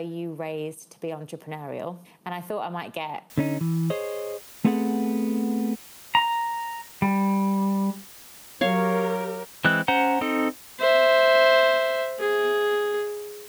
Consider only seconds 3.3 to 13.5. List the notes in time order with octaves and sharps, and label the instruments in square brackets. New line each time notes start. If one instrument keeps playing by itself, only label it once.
[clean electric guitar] D3 C#4 D#4
E3
G#4 C5 C#5 D#5
A3 B3 C4 G#4 A4 F#5
[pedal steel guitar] A#5
G3
[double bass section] F#3 [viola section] G4 A#4 [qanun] C#5 F5
[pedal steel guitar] E3 G#3 C4 F#6
C#4 C5 F#5 A#5
C4 D#4 A4
[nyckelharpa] C5 E5
G#4